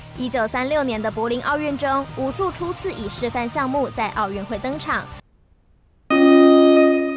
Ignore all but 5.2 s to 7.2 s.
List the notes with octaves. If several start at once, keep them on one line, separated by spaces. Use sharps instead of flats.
C#4 F4 D#5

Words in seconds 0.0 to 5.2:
一九三六年的柏林奥运中，武术初次以示范项目在奥运会登场。